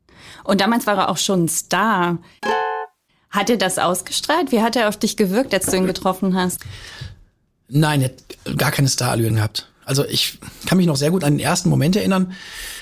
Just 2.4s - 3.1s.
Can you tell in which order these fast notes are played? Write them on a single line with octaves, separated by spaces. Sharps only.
G#5 C5 A4 F#5